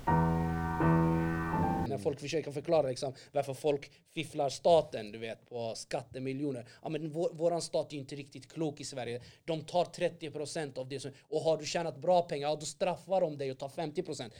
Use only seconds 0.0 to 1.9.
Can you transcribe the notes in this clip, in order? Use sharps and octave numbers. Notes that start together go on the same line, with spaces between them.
E2 E3 A#5
E2 E3
G1 F2 E3 A5
G5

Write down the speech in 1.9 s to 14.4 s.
När folk försöker förklara liksom, varför folk fifflar staten du vet, på skattemiljoner. Ja, men vår, våran stat är inte riktigt klok i Sverige. De tar 30% av det som... Och har du tjänat bra pengar, ja, då straffar de dig och tar 50%.